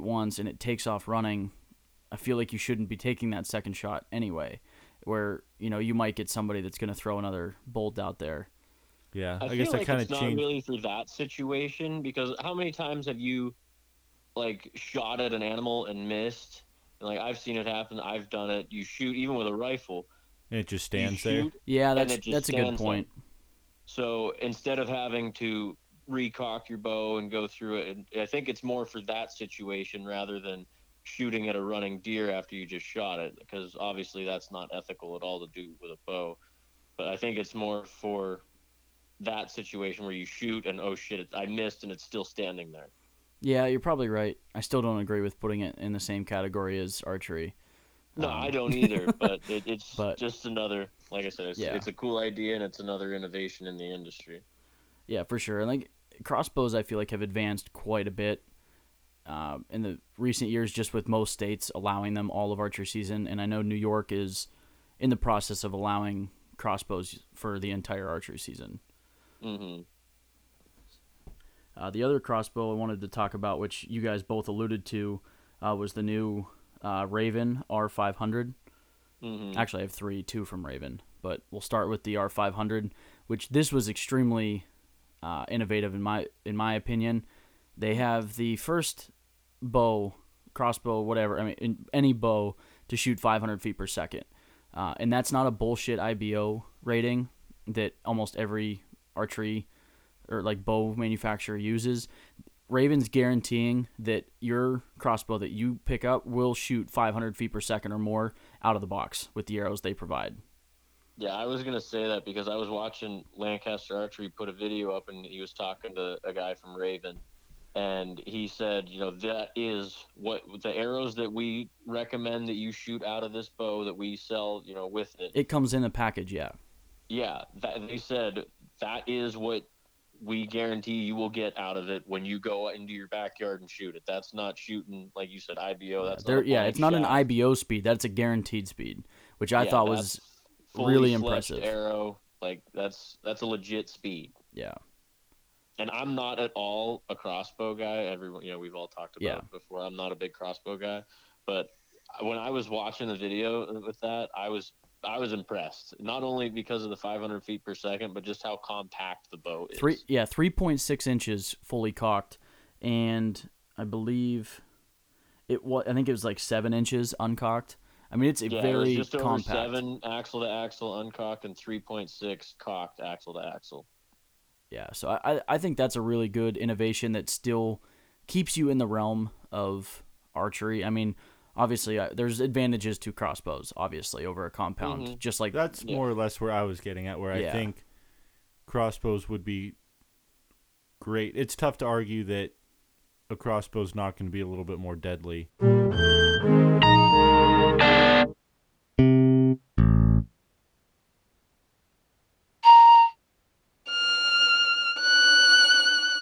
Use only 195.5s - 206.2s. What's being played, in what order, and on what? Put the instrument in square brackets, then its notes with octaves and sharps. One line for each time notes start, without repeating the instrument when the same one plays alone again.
[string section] A#2 G3
E2 A3 G6
D#3 G#3 C4
[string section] A#1 D#4 [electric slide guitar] A#5
[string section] C2 D#3 G#3
[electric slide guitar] B3 D5 A5
[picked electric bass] C3
A1
[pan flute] A#5
[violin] F6
F#6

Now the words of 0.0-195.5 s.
once and it takes off running, I feel like you shouldn't be taking that second shot anyway. Where you know you might get somebody that's going to throw another bolt out there. Yeah. I, I, feel guess like I kind of it's not really for that situation because how many times have you like shot at an animal and missed? And, like I've seen it happen. I've done it. You shoot even with a rifle. and it just you stands there. Yeah, that's that's a good stands there. point. So instead of having to recock your bow and go through it, and I think it's more for that situation rather than shooting at a running deer after you just shot it, because obviously that's not ethical at all to do with a bow. But I think it's more for that situation where you shoot and oh shit, I missed and it's still standing there. Yeah, you're probably right. I still don't agree with putting it in the same category as archery. No, Um, I don't either. but it, it's but- just another, like I said, it's, Yeah. it's a cool idea and it's another innovation in the industry. Yeah, for sure. And like crossbows, I feel like have advanced quite a bit uh, in the recent years, just with most states allowing them all of archery season. And I know New York is in the process of allowing crossbows for the entire archery season. Hmm Uh, the other crossbow I wanted to talk about, which you guys both alluded to, uh, was the new uh, Ravin R500. hmm Actually, I have three, two from Ravin, but we'll start with the R500, which this was extremely uh, innovative in my in my opinion. They have the first bow, crossbow, whatever. I mean, in, any bow to shoot 500 feet per second, uh, and that's not a bullshit IBO rating that almost every archery or like bow manufacturer uses. Ravin's guaranteeing that your crossbow that you pick up will shoot 500 feet per second or more out of the box with the arrows they provide. Yeah, I was gonna say that because I was watching Lancaster Archery put a video up and he was talking to a guy from Ravin, and he said, you know, that is what the arrows that we recommend that you shoot out of this bow that we sell, you know, with it. It comes in a package, yeah. Yeah, that, they said that is what we guarantee you will get out of it when you go into your backyard and shoot it. That's not shooting like you said IBO. That's There, yeah, it's not an. IBO speed. That's a guaranteed speed, which I Yeah, thought was really impressive. Arrow, like that's that's a legit speed. yeah. and I'm not at all a crossbow guy. Everyone, you know, we've all talked about Yeah. it before. I'm not a big crossbow guy, but when I was watching the video with that, I was I was impressed. Not only because of the 500 feet per second, but just how compact the boat is. Three, yeah, three point six inches fully cocked, and I believe it was. I think it was like seven inches uncocked. I mean, it's a yeah, it very was just over compact. seven axle to axle uncocked and 3.6 cocked axle to axle. Yeah, so I- I think that's a really good innovation that still keeps you in the realm of archery. I mean, obviously uh, there's advantages to crossbows, obviously over a compound, Mhm. just like That's Yeah. more or less where I was getting at, where Yeah. I think crossbows would be great. It's tough to argue that a crossbow's not going to be a little bit more deadly